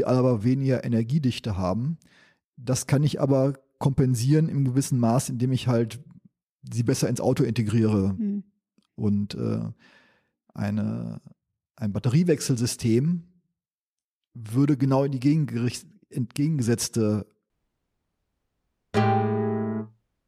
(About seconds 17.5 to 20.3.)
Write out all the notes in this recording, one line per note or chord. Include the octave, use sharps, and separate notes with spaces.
A2 G#3 G4